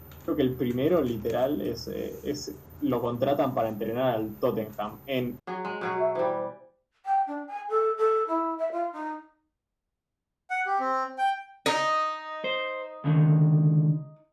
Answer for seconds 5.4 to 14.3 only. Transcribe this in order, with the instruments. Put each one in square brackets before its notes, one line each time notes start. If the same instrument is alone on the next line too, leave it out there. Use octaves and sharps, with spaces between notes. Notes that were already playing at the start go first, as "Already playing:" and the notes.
[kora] F#3 G#4
G#3
[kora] B2 F#3 G#4 [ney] F#4
[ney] E5
[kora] E3 G3 [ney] C5
[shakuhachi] G5
D4
G#5
A4
A4
E4
E5
F4
D#4
[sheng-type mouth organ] F#5
G4
C4
G5
[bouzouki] D#4
[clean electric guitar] C5
C#2 D3 D#3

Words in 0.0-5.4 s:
creo que el primero literal es, eh, es lo contratan para entrenar al Tottenham en,